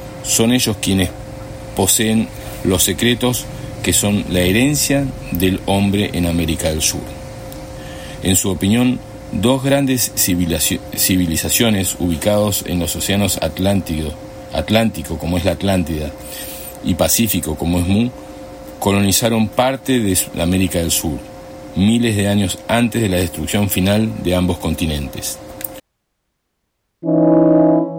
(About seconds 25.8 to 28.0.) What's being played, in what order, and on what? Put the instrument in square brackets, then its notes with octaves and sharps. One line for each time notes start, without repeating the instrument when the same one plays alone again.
[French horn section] E3 C#4 D#4 E4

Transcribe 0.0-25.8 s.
Son ellos quienes poseen los secretos que son la herencia del hombre en América del Sur. En su opinión, dos grandes civilizaciones ubicados en los océanos Atlántico, Atlántico como es la Atlántida y Pacífico como es Mu, colonizaron parte de América del Sur, miles de años antes de la destrucción final de ambos continentes.